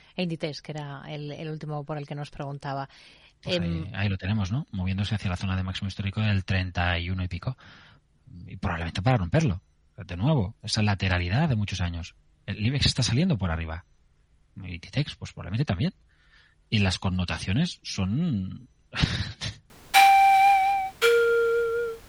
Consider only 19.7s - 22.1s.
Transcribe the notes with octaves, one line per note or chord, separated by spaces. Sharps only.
G5
A#4